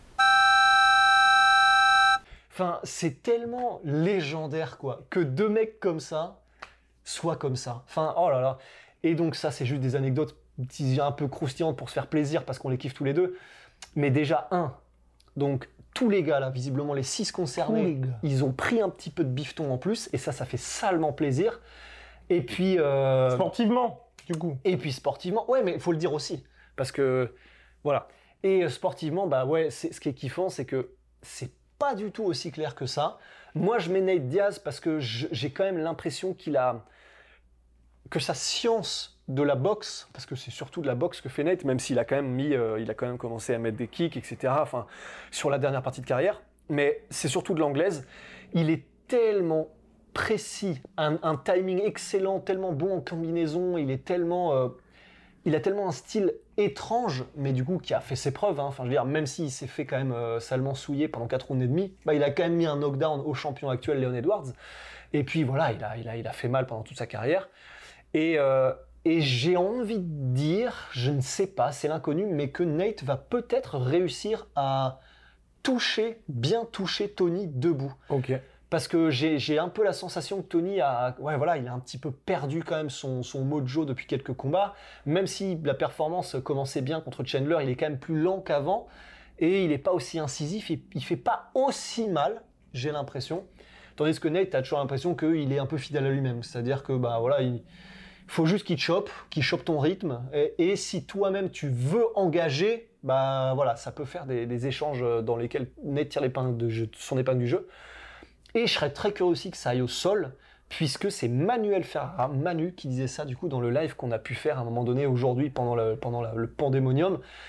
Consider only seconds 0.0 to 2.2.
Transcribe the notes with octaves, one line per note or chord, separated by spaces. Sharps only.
G5 E6